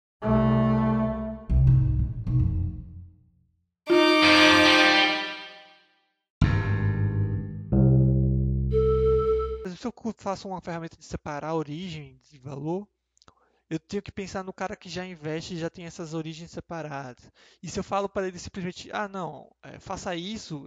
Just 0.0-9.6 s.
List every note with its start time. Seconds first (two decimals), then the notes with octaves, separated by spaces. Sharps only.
0.22 C2 A3
1.50 C2
1.67 G#2
1.99 A#1
2.27 B1
2.39 F2
3.90 D#4 F4 D6
4.23 F2 F3
4.66 G3
6.41 G#1 G2
7.72 C2
8.71 A4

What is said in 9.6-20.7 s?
exemplo, se eu faço uma ferramenta de separar origem de valor, eu tenho que pensar no cara que já investe e já tem essas origens separadas. E se eu falo para ele simplesmente, ah, não, é, faça isso,